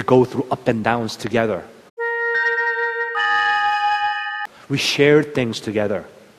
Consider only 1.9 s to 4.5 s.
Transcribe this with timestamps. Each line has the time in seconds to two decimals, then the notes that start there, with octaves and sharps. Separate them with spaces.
1.98 A#4
2.35 G6 A#6
3.15 G#5 D#6 A6 F#7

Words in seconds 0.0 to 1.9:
go through up and downs together.